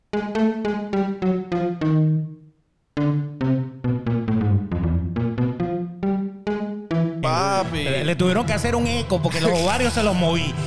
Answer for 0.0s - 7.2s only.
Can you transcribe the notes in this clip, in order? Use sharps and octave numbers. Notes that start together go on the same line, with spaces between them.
G#3
A3
G#3
G3
F#3
F3
D#3
D3
C3
B2
A#2
A2
G#2
G2
F2
E2
F2
A#2
B2
F3
G3
G#3
E3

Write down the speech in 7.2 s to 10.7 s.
papi. Le, le tuvieron que hacer un eco porque los ovarios se los moví.